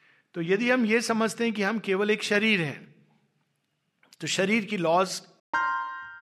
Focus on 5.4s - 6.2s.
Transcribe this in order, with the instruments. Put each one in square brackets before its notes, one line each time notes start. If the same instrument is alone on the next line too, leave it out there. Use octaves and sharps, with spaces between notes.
[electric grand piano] A#5 C6 F6 G6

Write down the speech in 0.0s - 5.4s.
तो यदि हम ये समझते हैं कि हम केवल एक शरीर हैं तो शरीर की लॉज